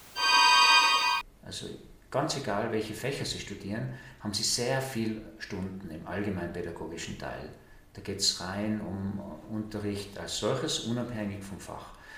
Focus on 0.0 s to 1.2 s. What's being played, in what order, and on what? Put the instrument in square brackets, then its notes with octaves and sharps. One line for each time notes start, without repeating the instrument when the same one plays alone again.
[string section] A#5 B5 C#6 D#6 G6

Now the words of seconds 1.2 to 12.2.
also ganz egal welche Fächer sie studieren, haben sie sehr viele Stunden im allgemeinpädagogischen Teil. Da geht es rein um Unterricht als solches, unabhängig vom Fach.